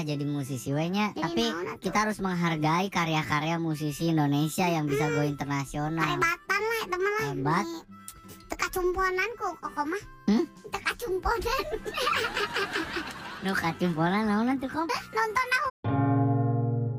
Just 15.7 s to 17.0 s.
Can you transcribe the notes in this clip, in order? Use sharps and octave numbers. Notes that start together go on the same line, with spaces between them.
A#2 C#3